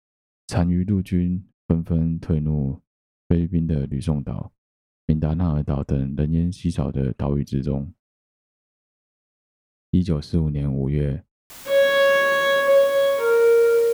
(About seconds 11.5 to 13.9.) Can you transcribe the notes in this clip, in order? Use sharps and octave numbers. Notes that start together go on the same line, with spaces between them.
C#5
C#5
A#4